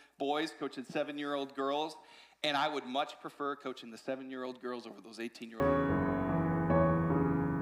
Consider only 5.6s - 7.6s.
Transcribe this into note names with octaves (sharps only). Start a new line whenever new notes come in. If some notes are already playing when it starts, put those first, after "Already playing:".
Already playing: E2 C#3 F#4 C#5
F#1
E3
E2 C#5
C#3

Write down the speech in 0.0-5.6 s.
boys, coaching seven year old girls. And I would much prefer coaching the seven year old girls over those 18 year